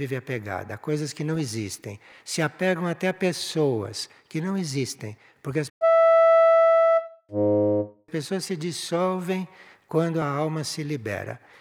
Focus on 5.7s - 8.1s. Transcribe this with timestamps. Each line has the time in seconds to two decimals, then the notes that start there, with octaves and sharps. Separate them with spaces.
5.83 E5
7.31 G#2